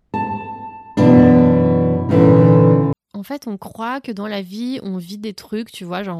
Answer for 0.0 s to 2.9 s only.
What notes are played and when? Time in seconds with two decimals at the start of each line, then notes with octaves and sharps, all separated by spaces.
0.14 A5
0.97 F#2 B2 E3 D4
2.09 A#2 D3 E3 C#4 D#4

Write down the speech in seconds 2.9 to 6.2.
en fait, on croit que dans la vie, on vit des trucs, tu vois, genre